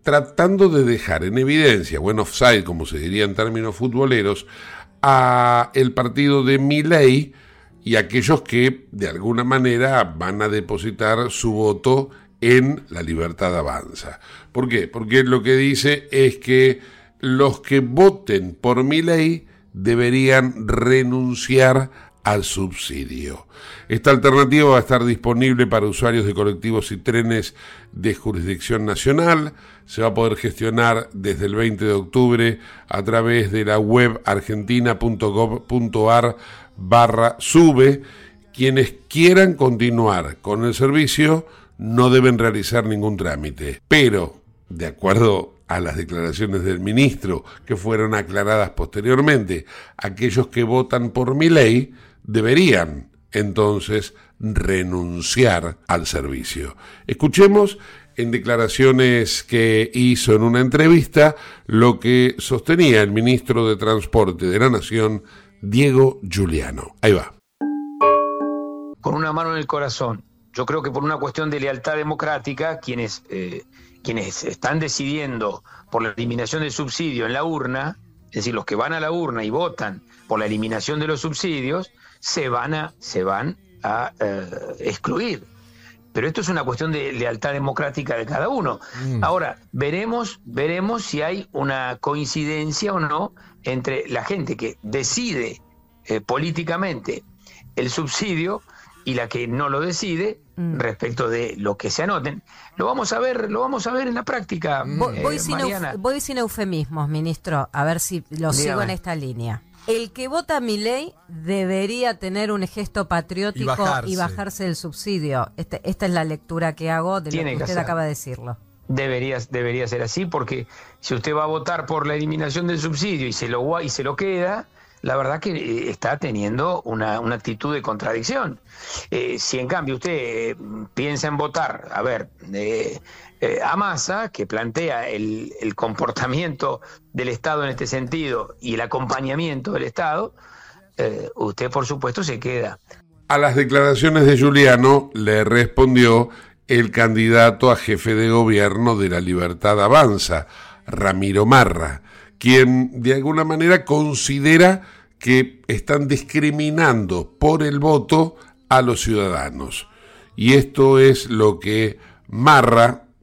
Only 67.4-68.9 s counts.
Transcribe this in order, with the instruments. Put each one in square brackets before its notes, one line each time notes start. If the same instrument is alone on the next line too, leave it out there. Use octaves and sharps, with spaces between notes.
[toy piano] D4
G#4 D5 A5 C#6
D4